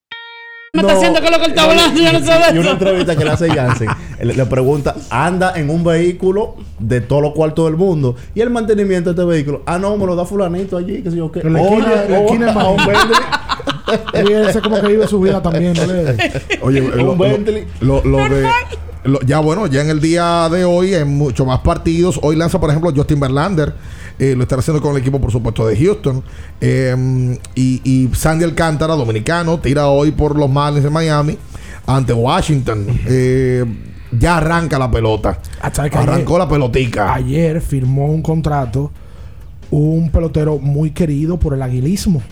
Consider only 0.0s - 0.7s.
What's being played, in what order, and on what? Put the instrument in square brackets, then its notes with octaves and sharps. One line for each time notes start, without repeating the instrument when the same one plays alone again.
[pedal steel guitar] A#4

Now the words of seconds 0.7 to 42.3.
me está No. haciendo que es lo que él está hablando yo no sé de Y una entrevista que le hace Jansen, le, le pregunta, anda en un vehículo de todos los cuartos del mundo. Y el mantenimiento de este vehículo, ah, no, me lo da fulanito allí, que sé yo qué. En la esquina- en la esquina es un Bentley. Y sé como que vive su vida también. ¿no le- Oye, lo, lo- Bentley. lo- lo de. lo- ya bueno, ya en el día de hoy, en muchos más partidos. Hoy lanza, por ejemplo, Justin Verlander. eh, lo estará haciendo con el equipo, por supuesto, de Houston. Eh, y, y Sandy Alcántara, dominicano, tira hoy por los Marlins de Miami ante Washington. Eh, ya arranca la pelota. Ah, ¿sabes que Arrancó ayer- la pelotica. Ayer firmó un contrato un pelotero muy querido por el aguilismo.